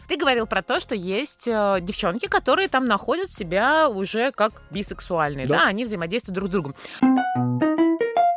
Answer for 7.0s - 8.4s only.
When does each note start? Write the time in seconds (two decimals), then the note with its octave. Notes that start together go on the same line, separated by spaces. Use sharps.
7.03 C4
7.18 F#5
7.35 B2
7.62 D#4
7.78 E4
8.01 A#4
8.17 F5